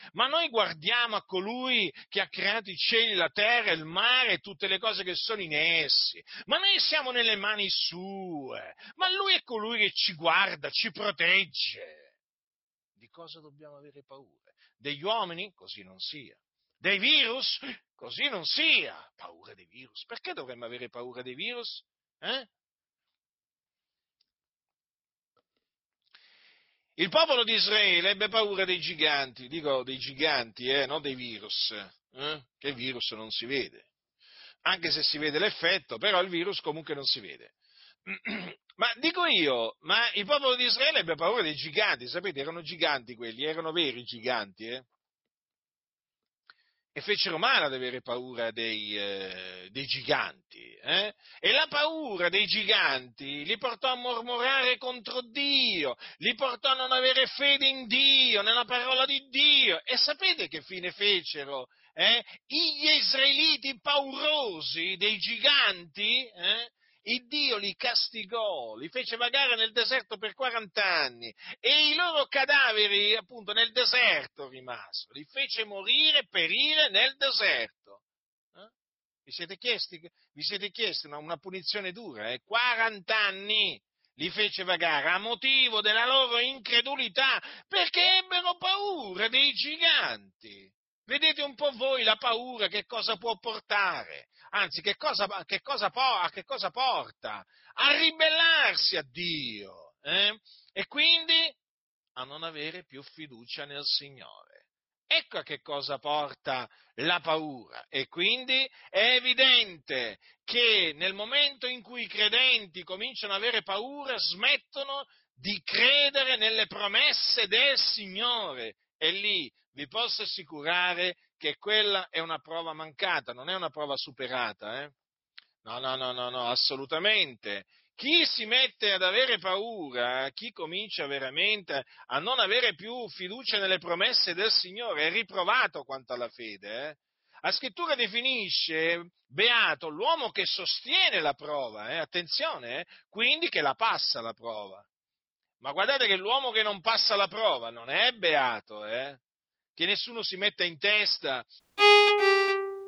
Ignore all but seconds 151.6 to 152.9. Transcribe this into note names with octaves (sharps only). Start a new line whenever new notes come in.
G#4
G4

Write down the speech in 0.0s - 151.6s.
ma noi guardiamo a colui che ha creato i cieli, la terra, il mare e tutte le cose che sono in essi. Ma noi siamo nelle mani sue. Ma lui è colui che ci guarda, ci protegge. Di cosa dobbiamo avere paura? Degli uomini? Così non sia. Dei virus? Così non sia. Paura dei virus. Perché dovremmo avere paura dei virus? Eh? Il popolo di Israele ebbe paura dei giganti, dico dei giganti, eh, non dei virus, eh, che il virus non si vede. Anche se si vede l'effetto, però il virus comunque non si vede. Ma dico io, ma il popolo di Israele ebbe paura dei giganti, sapete, erano giganti quelli, erano veri giganti, eh? E fecero male ad avere paura dei, eh, dei giganti. Eh? E la paura dei giganti li portò a mormorare contro Dio, li portò a non avere fede in Dio, nella parola di Dio. E sapete che fine fecero? Eh? Gli israeliti paurosi dei giganti? Eh? Il Dio li castigò, li fece vagare nel deserto per 40 anni e i loro cadaveri appunto nel deserto rimasero, li fece morire, perire nel deserto. Eh? Vi siete chiesti, vi siete chiesti una, una, punizione dura? Eh? 40 anni li fece vagare a motivo della loro incredulità perché ebbero paura dei giganti. Vedete un po' voi la paura che cosa può portare, anzi che cosa, che cosa, a che cosa porta? A ribellarsi a Dio eh? e quindi a non avere più fiducia nel Signore. Ecco a che cosa porta la paura e quindi è evidente che nel momento in cui i credenti cominciano ad avere paura smettono di credere nelle promesse del Signore e lì vi posso assicurare che quella è una prova mancata, non è una prova superata. Eh? No, no, no, no, no, assolutamente. Chi si mette ad avere paura, chi comincia veramente a non avere più fiducia nelle promesse del Signore, è riprovato quanto alla fede. Eh? La scrittura definisce beato l'uomo che sostiene la prova, eh? attenzione, eh? quindi che la passa la prova. Ma guardate che l'uomo che non passa la prova non è beato, eh? che nessuno si metta in testa